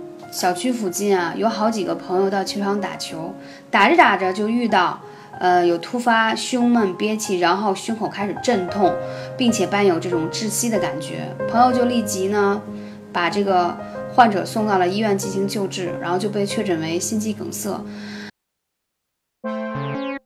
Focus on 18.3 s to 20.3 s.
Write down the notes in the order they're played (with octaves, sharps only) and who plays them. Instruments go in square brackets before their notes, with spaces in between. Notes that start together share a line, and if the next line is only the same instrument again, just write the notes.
[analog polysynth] A3 G5 [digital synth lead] C5
[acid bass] C#3
C#4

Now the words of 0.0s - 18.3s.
小区附近啊，有好几个朋友到球场打球，打着打着就遇到。呃，有突发胸闷憋气，然后胸口开始阵痛，并且伴有这种窒息的感觉。朋友就立即呢，把这个患者送到了医院进行救治，然后就被确诊为心肌梗塞，